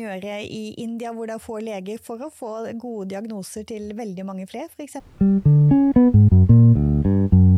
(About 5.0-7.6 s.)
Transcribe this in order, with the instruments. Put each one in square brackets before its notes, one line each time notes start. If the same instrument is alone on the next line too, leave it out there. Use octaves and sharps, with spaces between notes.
[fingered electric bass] G3
D3
C#4
B3
G#2
F#2
A#2
D2
G2
F#2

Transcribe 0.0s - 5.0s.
gjøre i India, hvor det er få leger, for å få gode diagnoser til veldig mange flere, f.eks.